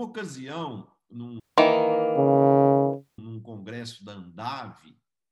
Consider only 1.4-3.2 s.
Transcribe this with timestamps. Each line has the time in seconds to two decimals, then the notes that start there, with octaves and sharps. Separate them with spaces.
1.58 D#3 E3 A#3
2.17 C#3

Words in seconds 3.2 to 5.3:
num, congresso da Andave,